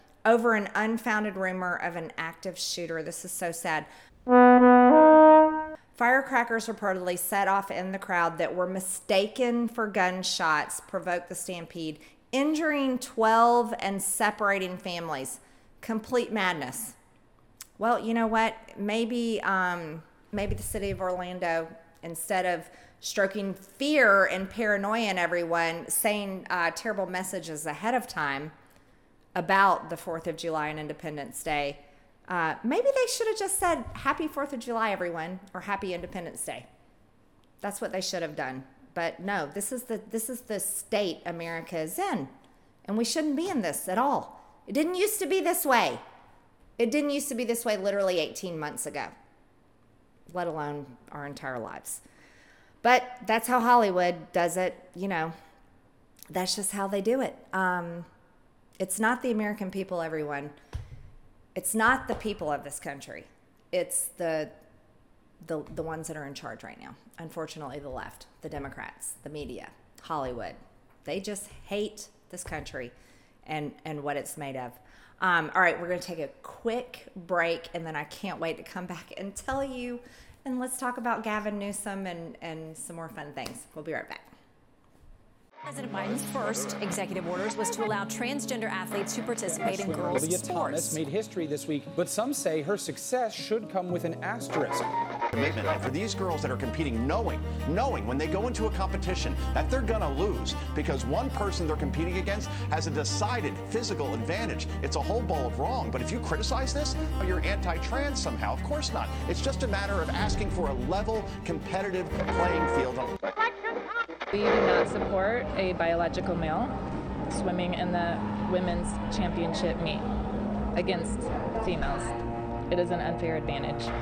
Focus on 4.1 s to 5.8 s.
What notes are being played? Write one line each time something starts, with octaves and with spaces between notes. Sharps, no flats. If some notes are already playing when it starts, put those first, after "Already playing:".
B3
B3
D#4